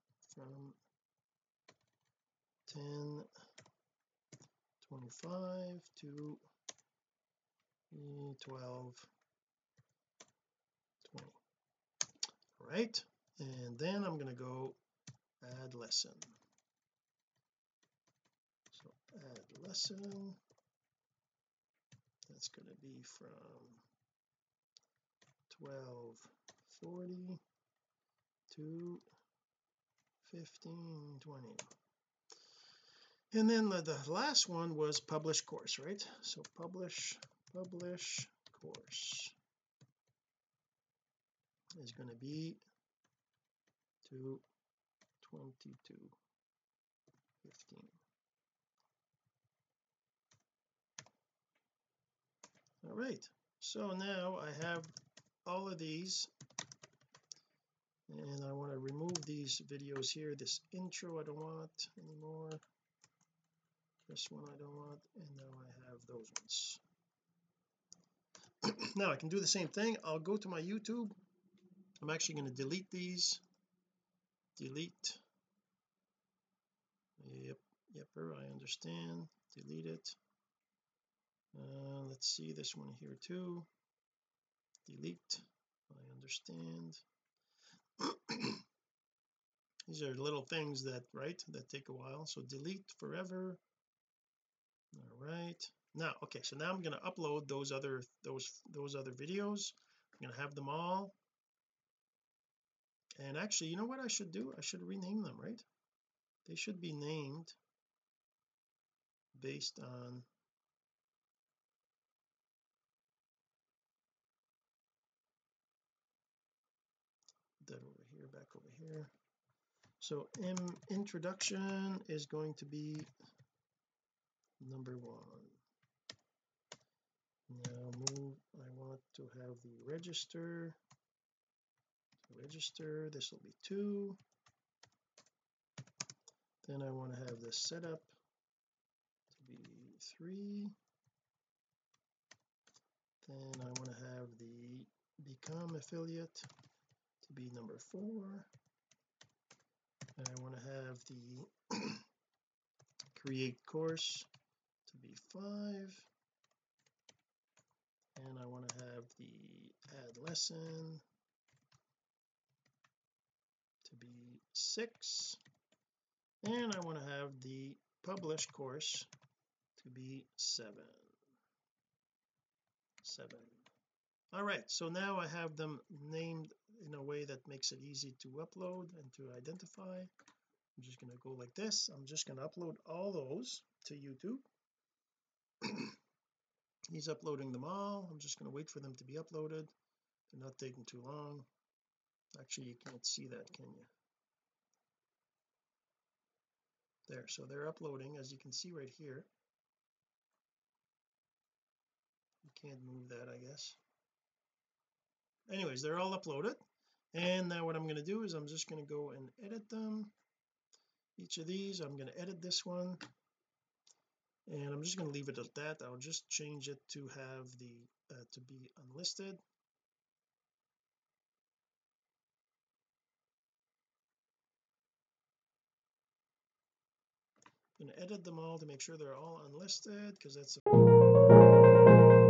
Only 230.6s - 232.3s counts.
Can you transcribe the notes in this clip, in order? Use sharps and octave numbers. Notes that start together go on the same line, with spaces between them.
G#4
A#2 F3 G#3 A#4
A#4
C5
C#5
A#2 F3 G#3 A#4
C5
A#4
C5
A#4
A#2 F3 G#3 C5
A#4
C5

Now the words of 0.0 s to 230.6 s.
from 10 25 to 12 20 all right and then I'm going to go add lesson. So add lesson. That's going to be from 1240 to 1520 and then the, the last one was publish course right? So publish publish course is going to be to 22 15 all right so now I have all of these and I want to remove these videos here this intro I don't want anymore. This one I don't want and now I have those ones. Now I can do the same thing. I'll go to my YouTube. I'm actually going to delete these. Delete. Yep yepper I understand. Delete it. Uh, let's see this one here too. Delete. I understand these are little things that right that take a while. So delete forever. All right. Now okay so now I'm going to upload those other those those other videos. I'm going to have them all. And actually you know what I should do? I should rename them right? They should be named based on over here back over here. So m introduction is going to be number one. Now move I want to have the register. Register this will be two. Then I want to have the setup to be three. Then I want to have the become affiliate to be number four. And I want to have the create course to be five. And I want to have the add lesson to be six. And I want to have the publish course to be seven. Seven all right so now I have them named in a way that makes it easy to upload and to identify. I'm just going to go like this. I'm just going to upload all those to YouTube. He's uploading them all. I'm just going to wait for them to be uploaded. They're not taking too long. Actually you can't see that can you? There so they're uploading as you can see right here. You can't move that I guess anyways they're all uploaded. And now what I'm going to do is I'm just going to go and edit them. Each of these I'm going to edit this one. And I'm just going to leave it at that. I'll just change it to have the uh, to be unlisted. I'm going to edit them all to make sure they're all unlisted because that's the